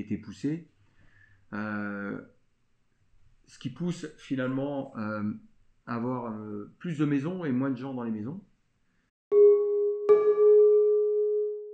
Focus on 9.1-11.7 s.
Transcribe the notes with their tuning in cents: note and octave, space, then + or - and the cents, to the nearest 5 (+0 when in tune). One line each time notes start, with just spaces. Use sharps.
G#4 -15
G#4 +20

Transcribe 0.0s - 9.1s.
été poussé. Euh, ce qui pousse finalement euh, à avoir euh, plus de maisons et moins de gens dans les maisons.